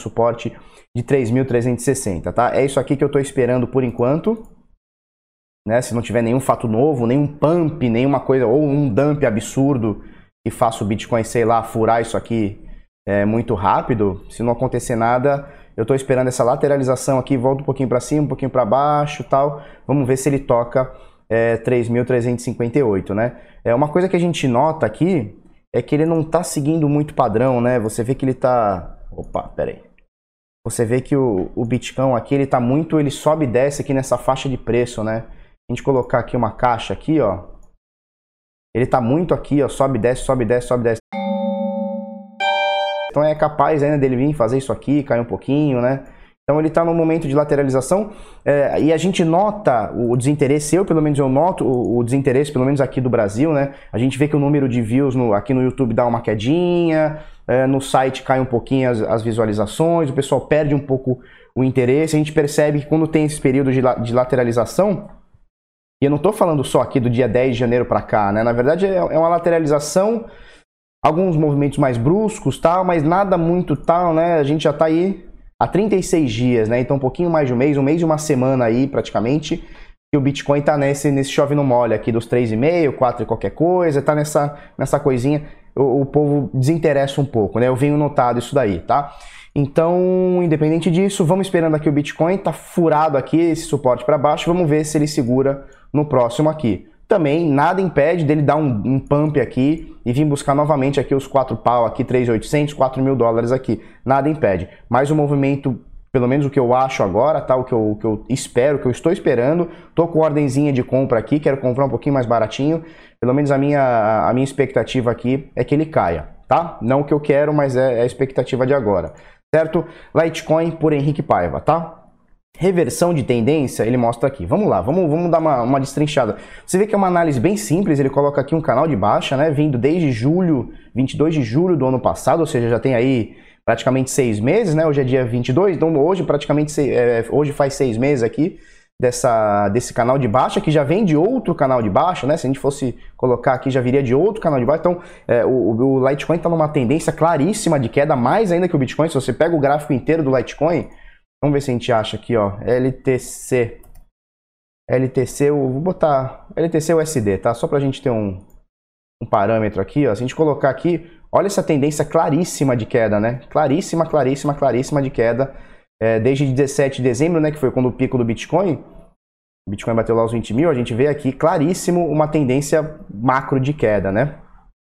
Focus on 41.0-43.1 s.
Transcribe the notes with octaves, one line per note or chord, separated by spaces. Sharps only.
G3 A3 C#5
D5 G5 A5 A#5